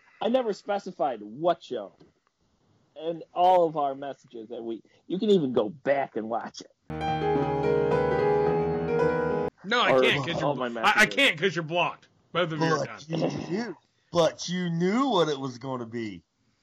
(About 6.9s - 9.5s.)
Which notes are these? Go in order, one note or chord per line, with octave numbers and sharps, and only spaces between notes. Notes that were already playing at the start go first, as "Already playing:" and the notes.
Already playing: D#2
G5
D#2
G#4
C#3
G#4
G#3 A#4
D#2 B4
G4
D#2 G#4
E2 G#4
E2
A#4
D#3 B4
A#4
G#3